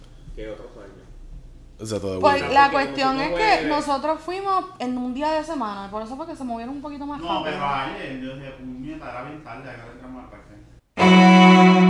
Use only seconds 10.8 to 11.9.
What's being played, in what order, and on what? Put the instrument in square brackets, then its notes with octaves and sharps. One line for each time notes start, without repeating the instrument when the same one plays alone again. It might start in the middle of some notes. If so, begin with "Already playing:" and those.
[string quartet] F#3 E4 F#4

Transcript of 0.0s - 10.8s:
que otros años. O sea, todo Pues la cuestión es no que puedes- nosotros fuimos en un día de semana, por eso fue que se movieron un poquito más No, pero rápido. ayer yo dije, puñeta, era bien tarde, acá entramos al parque.